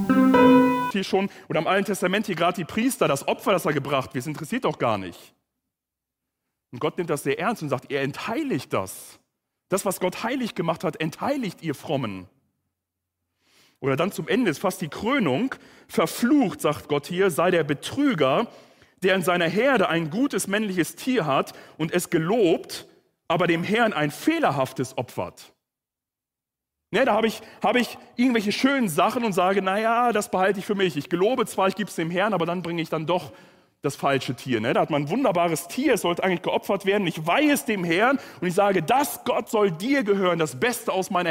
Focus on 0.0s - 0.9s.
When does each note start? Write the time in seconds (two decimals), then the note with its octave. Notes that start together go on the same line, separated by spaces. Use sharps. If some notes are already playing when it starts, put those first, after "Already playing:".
Already playing: G3
0.09 C4
0.34 C4 B4